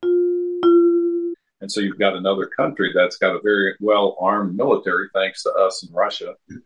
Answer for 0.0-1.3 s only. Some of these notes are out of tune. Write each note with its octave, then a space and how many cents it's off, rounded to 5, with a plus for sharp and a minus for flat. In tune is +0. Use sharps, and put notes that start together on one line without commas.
F4 +20
F4 -30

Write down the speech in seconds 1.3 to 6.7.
And so you've got another country that's got a very well armed military, thanks to us and Russia,